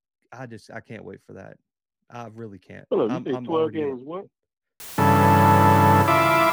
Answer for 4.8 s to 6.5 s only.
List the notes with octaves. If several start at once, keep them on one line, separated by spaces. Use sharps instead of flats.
G2 C#3 E3 A4
E4 F4 E5 D6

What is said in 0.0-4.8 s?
I just I can't wait for that. I really can't. Hold on, you I'm, I'm 12 games what?